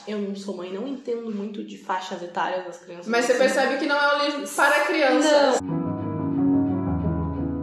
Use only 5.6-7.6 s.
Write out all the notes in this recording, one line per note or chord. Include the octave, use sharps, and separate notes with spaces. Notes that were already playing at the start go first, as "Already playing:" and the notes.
Already playing: F#2
E3 B3 E4
G#2
D#3 A#3 E4
F#2
C#3 F#3 C#4
G#2
F#3 C#4 E4
E2
C#3 E3 G#3
C#3
E3 B3